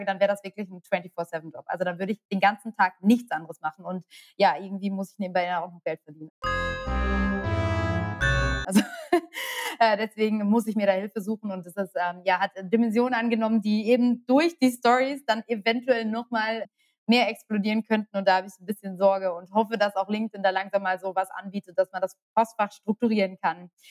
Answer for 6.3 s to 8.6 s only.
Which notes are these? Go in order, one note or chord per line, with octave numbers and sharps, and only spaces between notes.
F1 C5 D#6 G#6
B1 G3 C4
F2 G#2 E4
A#1 C3 C#5 F#6 G6 A6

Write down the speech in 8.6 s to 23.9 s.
Also äh, deswegen muss ich mir da Hilfe suchen. Und das ist, ähm, ja, hat Dimensionen angenommen, die eben durch die Stories dann eventuell nochmal mehr explodieren könnten. Und da habe ich ein bisschen Sorge und hoffe, dass auch LinkedIn da langsam mal so was anbietet, dass man das Postfach strukturieren kann,